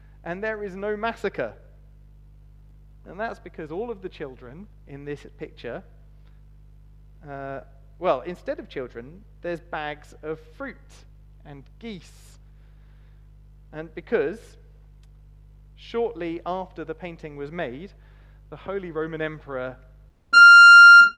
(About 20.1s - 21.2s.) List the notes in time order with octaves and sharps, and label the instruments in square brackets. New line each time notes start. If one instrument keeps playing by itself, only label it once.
[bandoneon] F6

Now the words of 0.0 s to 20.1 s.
and there is no massacre. And that's because all of the children in this picture, uh, well, instead of children, there's bags of fruit and geese. And because shortly after the painting was made, the Holy Roman Emperor